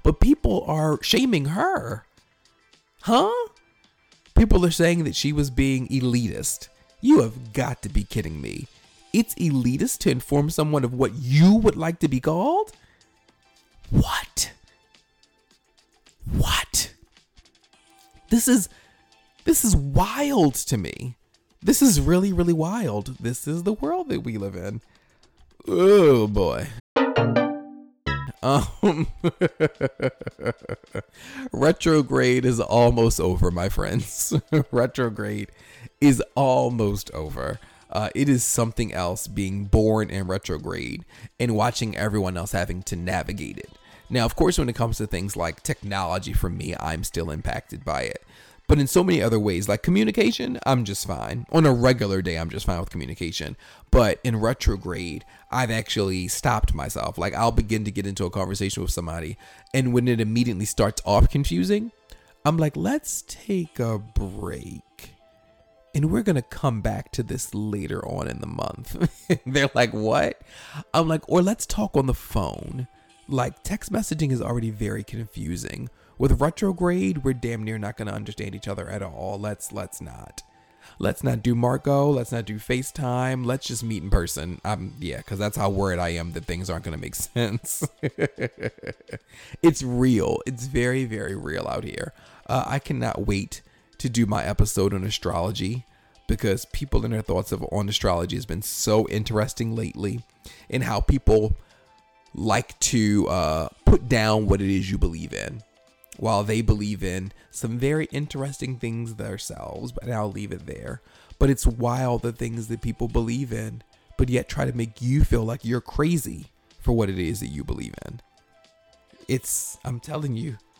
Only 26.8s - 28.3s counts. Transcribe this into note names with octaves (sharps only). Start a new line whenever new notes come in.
C4 C#4 A#4 B4 D#5 A5
A#2 C#3 A#3 A4 D#5 F6
B3 D4 D5 G5
C#2 B5 E6 G#6 A#6